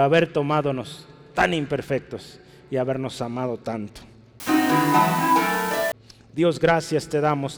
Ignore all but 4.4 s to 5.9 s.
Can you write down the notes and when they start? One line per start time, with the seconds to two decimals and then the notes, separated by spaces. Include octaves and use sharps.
4.46 A#2 C4 D#4 F#4
4.69 D3 D#3 E4 F#4 B4
4.94 E2 F#3 G#3 E5 F#5 A5
5.18 C4 E4
5.35 F#3 A3 A4 A#4 G#5
5.71 D5 E5